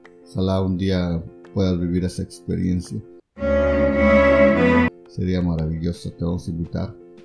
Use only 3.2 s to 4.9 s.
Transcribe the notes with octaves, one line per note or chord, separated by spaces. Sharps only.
D2 C#4
D2 G#3 C#4 E4 C#5 E5
F2 A3 B3 B4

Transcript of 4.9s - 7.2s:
sería maravilloso, te vamos a invitar,